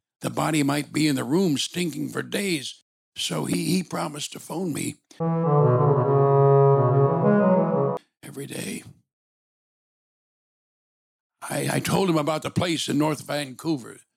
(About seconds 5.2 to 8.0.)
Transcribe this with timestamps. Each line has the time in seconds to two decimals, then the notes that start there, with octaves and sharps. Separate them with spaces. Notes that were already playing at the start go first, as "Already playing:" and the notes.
Already playing: E3
5.45 D3
5.61 B2
5.78 D3
5.86 C#3
5.96 B2
6.05 C#3
6.75 B2
6.91 C#3
7.08 E3
7.24 G#3
7.41 F#3
7.56 E3
7.73 C#3